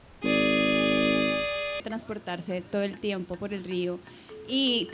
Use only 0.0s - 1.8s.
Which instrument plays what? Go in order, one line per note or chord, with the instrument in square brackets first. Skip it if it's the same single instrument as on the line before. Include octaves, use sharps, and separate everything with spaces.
[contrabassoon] G#1 [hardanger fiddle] G#4 D5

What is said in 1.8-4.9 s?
transportarse todo el tiempo por el río. Y,